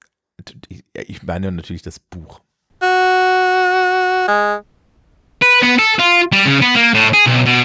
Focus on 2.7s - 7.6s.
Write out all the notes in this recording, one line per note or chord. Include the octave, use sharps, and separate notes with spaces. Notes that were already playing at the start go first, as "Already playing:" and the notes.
F#4
G#3
B4
B3
A4
F4
G3
C#3
B3
A#3
A2
G#4
B1
B2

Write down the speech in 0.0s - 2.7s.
Ich, ja, ich meine natürlich das Buch.